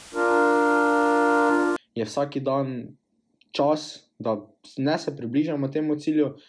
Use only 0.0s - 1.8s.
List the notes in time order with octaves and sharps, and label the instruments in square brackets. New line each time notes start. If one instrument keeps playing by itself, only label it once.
[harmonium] D4 F4 A#4